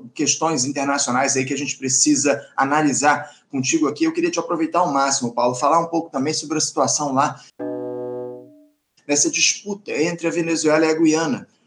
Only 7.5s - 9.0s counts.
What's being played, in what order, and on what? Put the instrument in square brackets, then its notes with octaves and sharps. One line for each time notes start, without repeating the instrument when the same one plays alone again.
[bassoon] B2 [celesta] D4 D#5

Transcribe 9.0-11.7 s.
nessa disputa entre a Venezuela e a Guiana